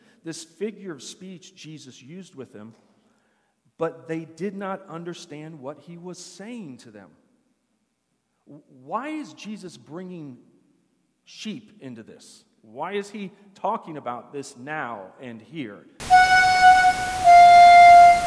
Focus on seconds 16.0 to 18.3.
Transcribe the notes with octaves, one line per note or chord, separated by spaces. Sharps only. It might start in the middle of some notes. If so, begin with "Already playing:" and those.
F#5
F5